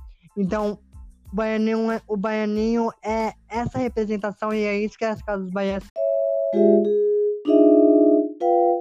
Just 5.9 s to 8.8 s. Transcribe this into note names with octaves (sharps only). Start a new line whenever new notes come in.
C#5 E5
G#3 F4 G4 G#4 D5 E5
G#4
D4 D#4 F4 G#4 D#5 E5
F4 B4 F5 G5